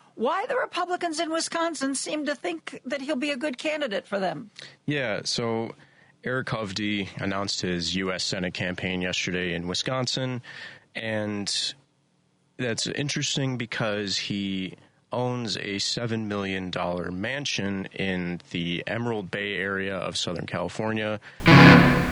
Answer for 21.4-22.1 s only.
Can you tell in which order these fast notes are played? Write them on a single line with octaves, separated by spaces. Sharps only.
E3 C#3 F3 B3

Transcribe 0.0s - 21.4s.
why the Republicans in Wisconsin seem to think that he'll be a good candidate for them. Yeah, so Eric Hovde announced his U.S. Senate campaign yesterday in Wisconsin, and that's interesting because he owns a $7 million mansion in the Emerald Bay area of Southern California